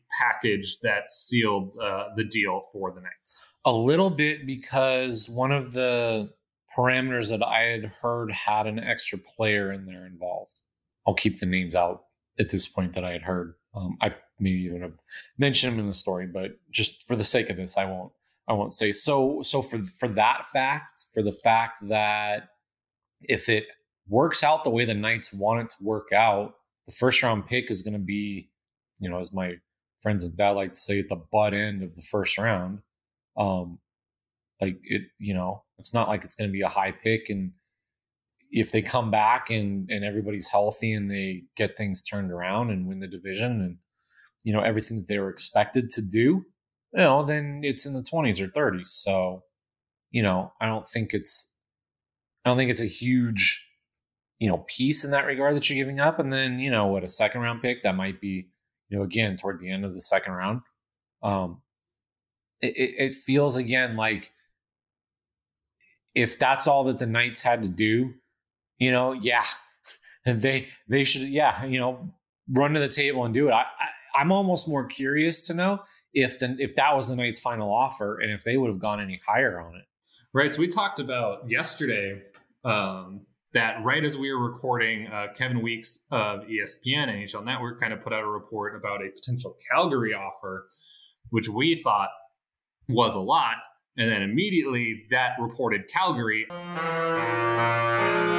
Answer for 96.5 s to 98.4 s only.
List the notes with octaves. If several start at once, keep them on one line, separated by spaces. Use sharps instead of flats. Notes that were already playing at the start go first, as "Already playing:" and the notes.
Already playing: F3
E3
A#2
A#2
F3 G#3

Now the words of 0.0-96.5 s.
package that sealed uh, the deal for the Knights? A little bit because one of the parameters that I had heard had an extra player in there involved. I'll keep the names out at this point that I had heard. Um, I maybe even have mentioned them in the story, but just for the sake of this, I won't. I won't say so. So for for that fact, for the fact that if it works out the way the Knights want it to work out, the first round pick is going to be, you know, as my friends and dad like to say, at the butt end of the first round. Um, like it, you know, it's not like it's going to be a high pick. And if they come back and and everybody's healthy and they get things turned around and win the division and you know everything that they were expected to do, you know, then it's in the twenties or thirties. So, you know, I don't think it's, I don't think it's a huge you know, piece in that regard that you're giving up. And then, you know, what a second round pick that might be, you know, again, toward the end of the second round. Um, it, it feels again like if that's all that the Knights had to do, you know, yeah, they they should, yeah, you know, run to the table and do it. I, I am almost more curious to know if the if that was the Knights' final offer and if they would have gone any higher on it. Right. So we talked about yesterday um, that right as we were recording, uh, Kevin Weeks of ESPN and NHL Network kind of put out a report about a potential Calgary offer, which we thought was a lot. And then immediately that reported Calgary